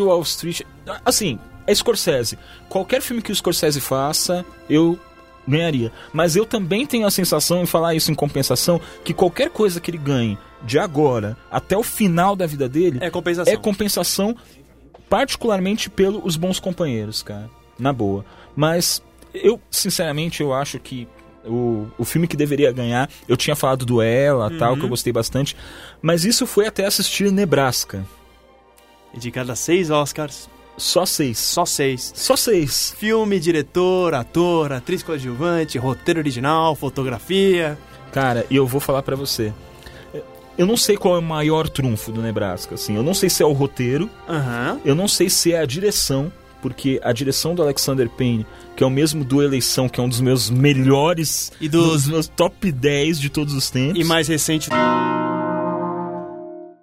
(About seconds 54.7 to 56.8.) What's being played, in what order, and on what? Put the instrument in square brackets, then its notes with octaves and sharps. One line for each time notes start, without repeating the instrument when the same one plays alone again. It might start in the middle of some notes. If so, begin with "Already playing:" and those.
[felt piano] B2 E6 F#6 [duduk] F3 [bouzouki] D#4 F4 [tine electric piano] A#5 C6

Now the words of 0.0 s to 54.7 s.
Wall Street. Assim, é Scorsese. Qualquer filme que o Scorsese faça, eu ganharia. Mas eu também tenho a sensação, em falar isso em compensação, que qualquer coisa que ele ganhe de agora até o final da vida dele É compensação. é compensação, particularmente pelos bons companheiros, cara. Na boa. Mas eu, sinceramente, eu acho que o, o filme que deveria ganhar, eu tinha falado do Ela, tal, que eu gostei bastante, mas isso foi até assistir Nebraska. Indicado a seis Oscars. Só seis. Só seis. Só seis. Filme, diretor, ator, atriz coadjuvante, roteiro original, fotografia. Cara, e eu vou falar pra você. Eu não sei qual é o maior trunfo do Nebraska, assim. Eu não sei se é o roteiro, Aham. eu não sei se é a direção, porque a direção do Alexander Payne, que é o mesmo do Eleição, que é um dos meus melhores E dos- meus top 10 de todos os tempos. E mais recente,